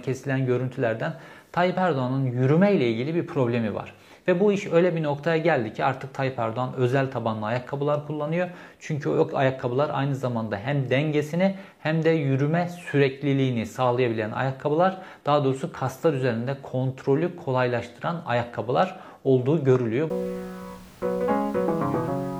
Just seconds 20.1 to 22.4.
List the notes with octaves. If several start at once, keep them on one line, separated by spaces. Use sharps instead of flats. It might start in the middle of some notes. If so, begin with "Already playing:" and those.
Already playing: F#3 B3
F#3 B3
B3
G#3 C#4
F#3 B3
E3 G#3
G#2 C#3
B2 E3
C#3 F#3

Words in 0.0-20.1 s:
kesilen görüntülerden Tayyip Erdoğan'ın yürüme ile ilgili bir problemi var. Ve bu iş öyle bir noktaya geldi ki artık Tayyip Erdoğan özel tabanlı ayakkabılar kullanıyor. Çünkü o ayakkabılar aynı zamanda hem dengesini hem de yürüme sürekliliğini sağlayabilen ayakkabılar. Daha doğrusu kaslar üzerinde kontrolü kolaylaştıran ayakkabılar olduğu görülüyor.